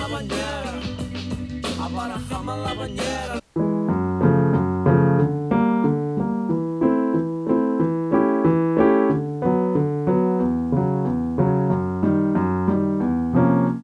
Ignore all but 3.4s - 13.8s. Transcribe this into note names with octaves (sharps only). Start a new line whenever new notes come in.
E3 G#3
F#2
C#3 F3 A3
F#2
C#3 F3 A3
D3
G3 A#3
D3
G3 A#3
E3
A3 C4 E4
E3
A3 C4 E4
E3
A3 C#4 E4 G4
E3
A3 C#4 E4 G4
D3
F#3 B3
D3
F#3 B3
E2
C#3 F#3
E2
C#3 F#3
F#2
D#3 G3
F#2
D#3 G3
E2
C3 F3 A#3 C#4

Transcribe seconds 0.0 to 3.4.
la bañera. Abarajame la bañera,